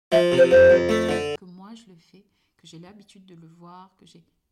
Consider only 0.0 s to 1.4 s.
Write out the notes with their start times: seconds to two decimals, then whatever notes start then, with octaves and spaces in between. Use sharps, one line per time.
0.12 F3 E5
0.32 C3
0.38 C5
0.51 F2 C5
0.70 F2
0.89 A3
1.09 D3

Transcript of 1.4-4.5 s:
que moi je le fais, que j'ai l'habitude de le voir, que j'ai...